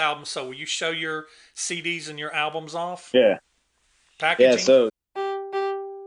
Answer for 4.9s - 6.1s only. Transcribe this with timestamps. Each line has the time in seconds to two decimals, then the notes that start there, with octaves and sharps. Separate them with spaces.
5.16 G4
5.53 G4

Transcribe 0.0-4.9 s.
album, so will you show your CDs and your albums off? Yeah. Packaging. Yeah, so